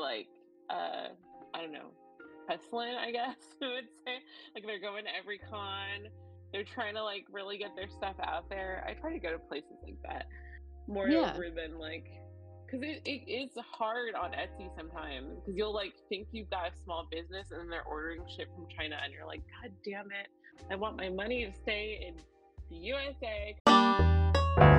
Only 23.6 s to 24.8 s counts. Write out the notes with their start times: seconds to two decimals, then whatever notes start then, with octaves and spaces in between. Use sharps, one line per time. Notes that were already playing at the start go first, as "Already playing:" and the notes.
23.67 G3 A#3 D4 D5
23.99 E2
24.35 C#5
24.57 G1 D2